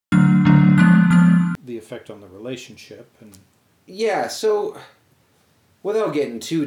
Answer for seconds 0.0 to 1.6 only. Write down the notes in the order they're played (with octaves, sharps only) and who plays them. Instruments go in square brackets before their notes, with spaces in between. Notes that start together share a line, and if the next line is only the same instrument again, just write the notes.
[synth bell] D3 F#3 A3 D4 F6
D3 F#3 A3 D4
F3 G#3 B3 F#6
F3 G#3 B3 F6